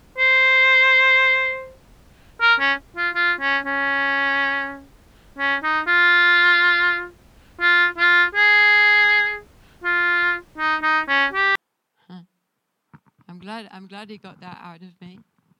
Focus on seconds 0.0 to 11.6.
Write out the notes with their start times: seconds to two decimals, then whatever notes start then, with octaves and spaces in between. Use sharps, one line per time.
0.18 C5
2.41 A#4
2.60 C#4
2.96 F4
3.15 F4
3.40 C#4
3.65 C#4
5.38 C#4
5.63 D#4
5.87 F4
7.61 F4
7.98 F4
8.35 G#4
9.84 F4
10.58 D#4
10.82 D#4
11.08 C#4
11.33 G4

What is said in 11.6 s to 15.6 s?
Huh. I'm glad. I'm glad he got that out of me.